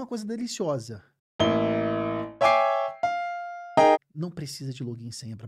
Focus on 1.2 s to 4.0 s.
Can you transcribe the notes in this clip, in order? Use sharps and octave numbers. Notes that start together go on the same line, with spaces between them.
A1 A#3 E4 G7
C#5 E5 G5 G#5 D6 C7
F5
D#4 G#4 A#4 D#5 G5 A#5